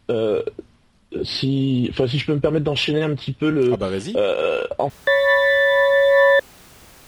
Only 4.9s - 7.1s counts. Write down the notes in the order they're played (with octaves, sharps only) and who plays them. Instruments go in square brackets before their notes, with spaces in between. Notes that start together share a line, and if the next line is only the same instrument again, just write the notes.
[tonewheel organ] C#5 B5 A6